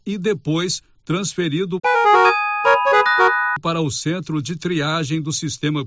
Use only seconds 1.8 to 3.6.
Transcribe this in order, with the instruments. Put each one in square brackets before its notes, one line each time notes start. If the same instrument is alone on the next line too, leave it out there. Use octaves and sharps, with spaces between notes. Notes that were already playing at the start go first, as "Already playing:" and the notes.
[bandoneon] B4 [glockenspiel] G#5
[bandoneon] A#4
G#4
F#4 A#4
[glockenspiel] D#6 G#6 D#7
[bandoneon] A#4 C#5 [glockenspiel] B5
[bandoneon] C#5
G#4 B4
[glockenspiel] D#6 F#6 A#6
[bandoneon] F#4 A#4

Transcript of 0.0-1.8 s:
e depois transferido